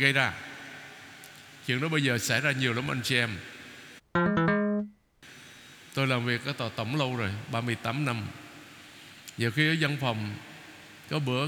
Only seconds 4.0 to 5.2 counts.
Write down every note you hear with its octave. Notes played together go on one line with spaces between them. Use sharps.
F3
G#3
E3
G#3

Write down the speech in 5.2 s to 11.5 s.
Tôi làm việc ở tòa tổng lâu rồi 38 năm. Nhiều khi ở văn phòng, có bữa